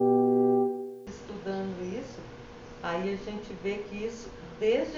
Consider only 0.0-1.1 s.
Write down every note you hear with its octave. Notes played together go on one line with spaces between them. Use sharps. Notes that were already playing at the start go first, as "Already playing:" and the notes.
Already playing: B2 B3 G4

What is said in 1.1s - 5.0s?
estudando isso, aí a gente vê que isso, desde